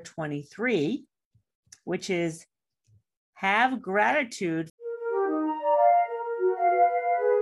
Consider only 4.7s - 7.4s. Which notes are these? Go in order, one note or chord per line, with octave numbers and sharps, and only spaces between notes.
A#4
A#4
G4
D#4
A#5
D5
F5
A#5
A#4
A#4
F#4
F5
B4
F5
B4
G#4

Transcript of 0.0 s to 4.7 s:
23, which is have gratitude